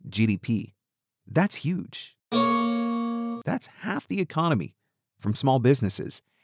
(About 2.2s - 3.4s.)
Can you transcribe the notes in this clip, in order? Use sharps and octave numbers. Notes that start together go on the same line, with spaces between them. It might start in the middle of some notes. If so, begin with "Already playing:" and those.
A#3 C#5